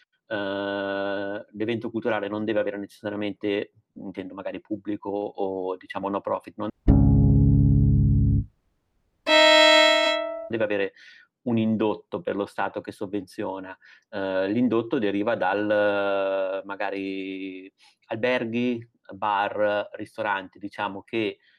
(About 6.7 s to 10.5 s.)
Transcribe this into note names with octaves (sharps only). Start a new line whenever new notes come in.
G#1 C#2 C#3
D#4 E5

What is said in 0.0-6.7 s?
Uh, l'evento culturale non deve avere necessariamente, intendo magari pubblico o diciamo no profit, non